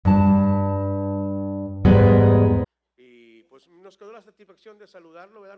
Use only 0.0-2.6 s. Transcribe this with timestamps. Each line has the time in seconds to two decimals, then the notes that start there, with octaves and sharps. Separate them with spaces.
0.05 G2 A5
1.85 E2 G#2 G3 G#3 B3 B4